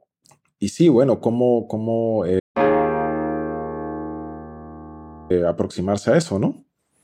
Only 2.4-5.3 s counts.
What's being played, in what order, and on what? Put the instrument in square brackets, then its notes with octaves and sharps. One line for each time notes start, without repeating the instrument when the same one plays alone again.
[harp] D#2 D#4 F4 G#4